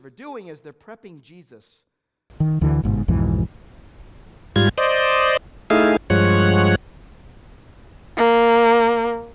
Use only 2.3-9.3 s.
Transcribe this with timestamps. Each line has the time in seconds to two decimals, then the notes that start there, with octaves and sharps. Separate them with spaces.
2.40 D#3
2.61 D2 D3 E3
2.83 G1 G#2 B2
3.08 B1 F2 G#2 E3
4.56 G#2 G3 F4 G#6
4.78 C5 D5 D#5
5.70 A3 D#4 E4 G#4 F5
6.10 G2 F3 G#3 C#5 F#5
8.17 A#3